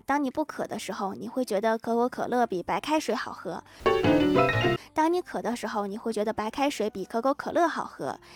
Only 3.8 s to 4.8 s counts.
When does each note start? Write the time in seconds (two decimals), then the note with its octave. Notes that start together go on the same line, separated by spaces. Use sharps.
3.86 F#4 G4 A4 C#5
4.03 D3 E3 C4 D4 D#4
4.20 F#3 D4
4.35 C3 B4 E5 F5 E6 D#7
4.49 A#1 A#6
4.61 C2 F4 F5 F7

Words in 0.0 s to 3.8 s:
当你不渴的时候，你会觉得可口可乐比白开水好喝；